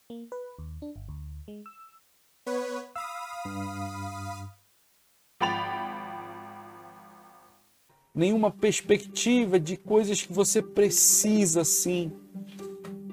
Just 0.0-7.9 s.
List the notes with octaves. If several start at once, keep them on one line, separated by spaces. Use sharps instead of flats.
A#3
B4
D#2
D4
G1
D2
G#3
E6
B3 B4 C#5
F5 B5 D#6 E6
G2
G#1 F3 G5 B5 A6 F7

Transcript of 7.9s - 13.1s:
nenhuma perspectiva de coisas que você precisa sim.